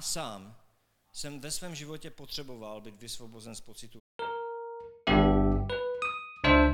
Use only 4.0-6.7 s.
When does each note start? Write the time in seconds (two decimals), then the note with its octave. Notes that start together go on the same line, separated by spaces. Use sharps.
4.19 A#4
5.07 G1 G2 B3 G4 E5
5.70 B4
6.02 D#6
6.44 C#2 D4 C5 E5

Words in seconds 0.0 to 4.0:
sám jsem ve svém životě potřeboval být vysvobozen z pocitu